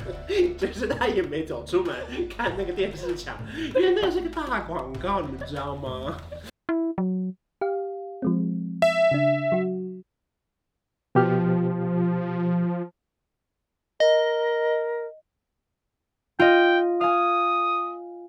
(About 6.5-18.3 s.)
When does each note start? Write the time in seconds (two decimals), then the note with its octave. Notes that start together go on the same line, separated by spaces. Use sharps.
6.69 E4
6.98 F#3
7.61 G4 F5
8.22 F3 G#3 C4
8.82 E5
9.11 C#3 D4
9.52 F#3 F#4
11.15 B2 F3 G4 F6
14.00 A#4 D#5
16.39 F4 D#5 G5
17.01 F5 G#5 D#6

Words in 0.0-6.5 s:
就是他也没走出门看那个电视墙，因为那个是个大广告，你们知道吗？